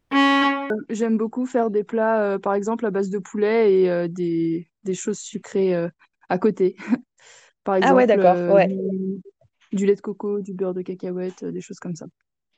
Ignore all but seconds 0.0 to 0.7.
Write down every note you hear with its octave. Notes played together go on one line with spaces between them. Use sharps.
C#4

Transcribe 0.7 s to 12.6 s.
j'aime beaucoup faire des plats, euh, par exemple, à base de poulet et euh, des, des choses sucrées euh, à côté. Par Ah ouais, exemple, d'accord. euh, Ouais. du, du lait de coco, du beurre de cacahuète, euh, des choses comme ça.